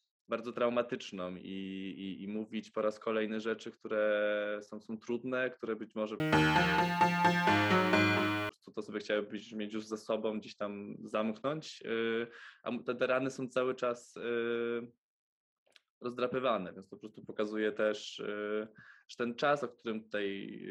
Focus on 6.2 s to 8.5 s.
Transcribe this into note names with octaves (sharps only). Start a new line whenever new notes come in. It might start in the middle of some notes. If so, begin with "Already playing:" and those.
Already playing: D#3
D#2
F3
F3
F3
F3
G#2
F#3
G#2
G#2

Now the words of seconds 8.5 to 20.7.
prostu to sobie chciały być, mieć już ze sobą, gdzieś tam zamknąć, yy, a te, te rany są cały czas yy, rozdrapywane, więc to po prostu pokazuje też, yy, że ten czas, o którym tutaj